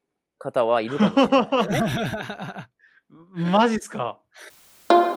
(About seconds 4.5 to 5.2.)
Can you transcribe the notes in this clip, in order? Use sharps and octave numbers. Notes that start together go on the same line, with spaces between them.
F4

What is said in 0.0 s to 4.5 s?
方はいるかもしれない、ね。マジっすか？